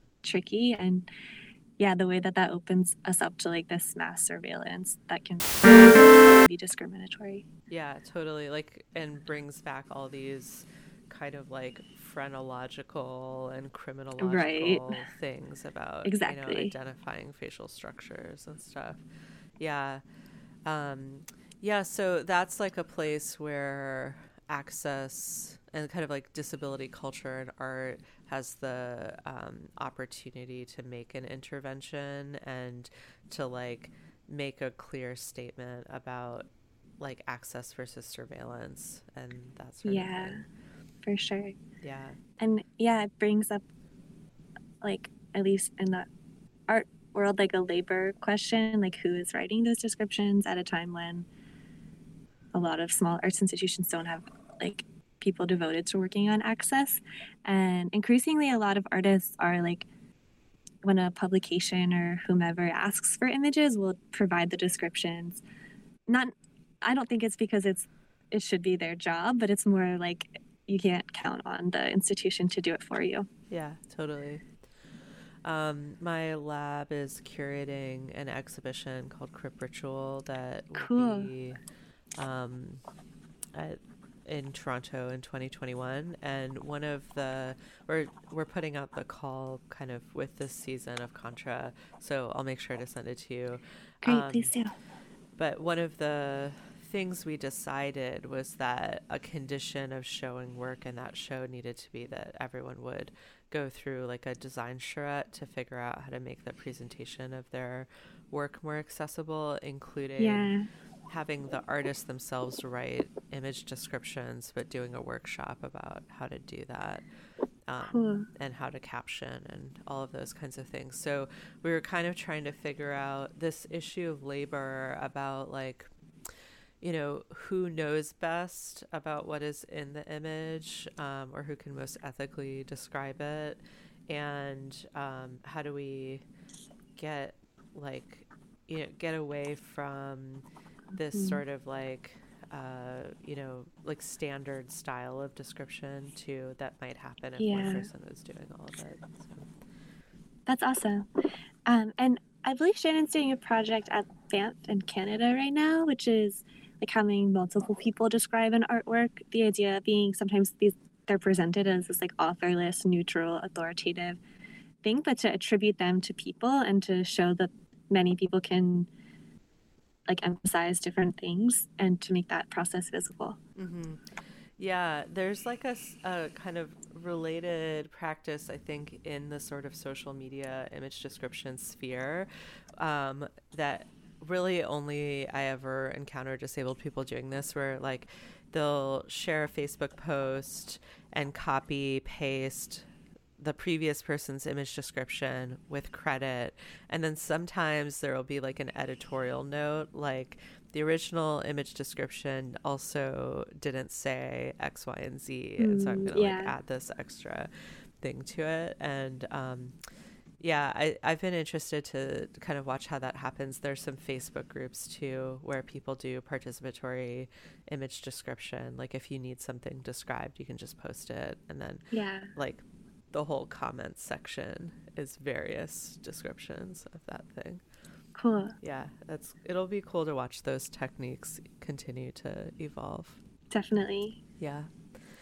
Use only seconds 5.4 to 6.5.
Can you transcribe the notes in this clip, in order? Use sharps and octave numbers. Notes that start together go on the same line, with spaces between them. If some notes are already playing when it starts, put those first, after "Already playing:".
G3 A#3 A4 D5 F5
A3 C4 D4 A4 D#5
G4 D5 F5 C6